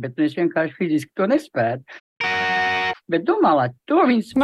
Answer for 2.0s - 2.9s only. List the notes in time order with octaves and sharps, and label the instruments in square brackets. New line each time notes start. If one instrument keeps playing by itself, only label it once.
[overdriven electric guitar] F#4 A#4